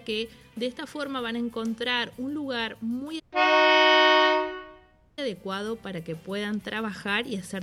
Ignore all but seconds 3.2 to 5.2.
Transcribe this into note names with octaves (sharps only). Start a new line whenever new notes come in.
D#4 F#4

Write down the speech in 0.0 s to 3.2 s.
que de esta forma van a encontrar un lugar muy